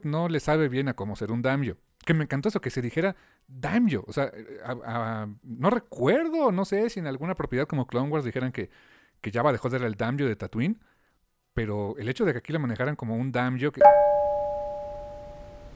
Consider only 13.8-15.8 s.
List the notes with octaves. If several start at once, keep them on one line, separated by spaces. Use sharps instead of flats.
D5 G#5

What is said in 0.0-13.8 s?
no le sabe bien a cómo ser un Damio. Que me encantó eso, que se dijera Damio. O sea, no recuerdo, no sé si en alguna propiedad como Clone Wars dijeran que, que Java dejó de ser el Damio de Tatooine pero el hecho de que aquí la manejaran como un damjo,